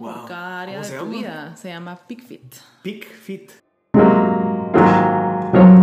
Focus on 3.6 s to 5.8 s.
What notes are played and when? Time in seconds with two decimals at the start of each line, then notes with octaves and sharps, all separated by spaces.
3.94 C3 F#3 G#3 A#3
4.74 G#2 D#3 F#3 A#3 F4
5.53 F3 F#3 C4 F4 A#4 C#5